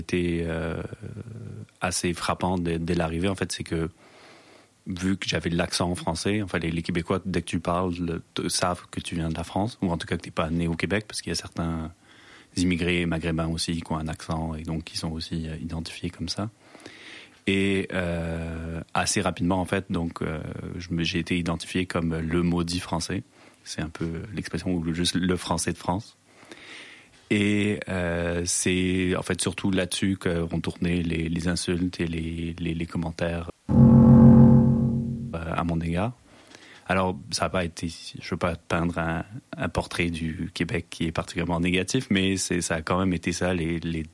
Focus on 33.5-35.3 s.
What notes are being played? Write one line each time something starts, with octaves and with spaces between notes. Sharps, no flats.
F#1 C2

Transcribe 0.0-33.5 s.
été euh, assez frappant dès, dès l'arrivée, en fait, c'est que vu que j'avais l'accent français, enfin les, Québécois, dès que tu parles, le, savent que tu viens de la France, ou en tout cas que tu n'es pas né au Québec, parce qu'il y a certains immigrés maghrébins aussi qui ont un accent et donc qui sont aussi identifiés comme ça. Et euh, assez rapidement, en fait, donc, euh, j'ai été identifié comme le maudit français. C'est un peu l'expression ou juste le français de France. Et euh, c'est en fait surtout là-dessus qu'ont tourné les, insultes et les, commentaires